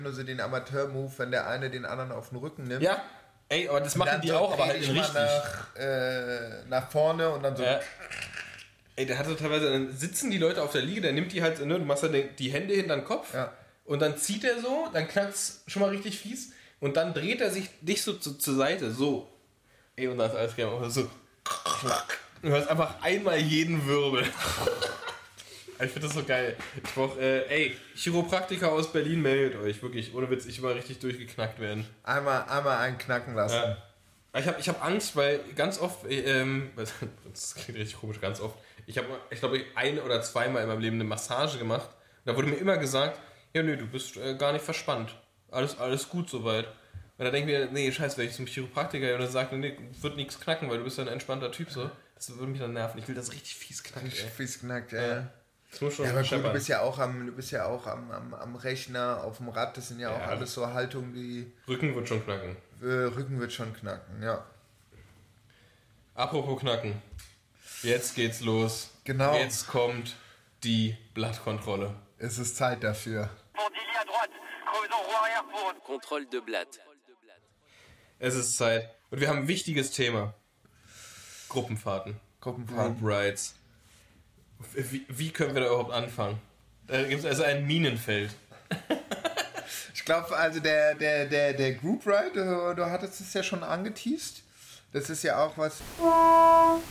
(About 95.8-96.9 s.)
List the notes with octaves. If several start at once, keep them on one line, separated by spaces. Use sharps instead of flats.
E4